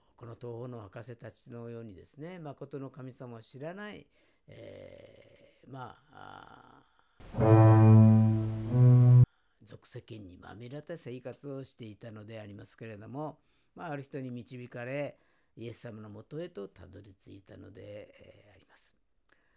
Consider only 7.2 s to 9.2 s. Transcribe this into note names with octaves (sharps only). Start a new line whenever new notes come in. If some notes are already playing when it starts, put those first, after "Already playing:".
A2
B2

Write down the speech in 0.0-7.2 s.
この東方の博士たちのようにですね、誠の神様を知らない、えー、まあ